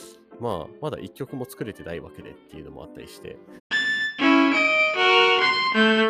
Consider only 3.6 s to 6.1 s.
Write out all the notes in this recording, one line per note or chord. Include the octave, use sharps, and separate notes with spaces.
A6
C#4 E4
D#5 D7
F#4 A#4
C6 C7
A3 G6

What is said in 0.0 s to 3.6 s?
まあ、まだ一曲も作れてないわけでっていうのもあったりして、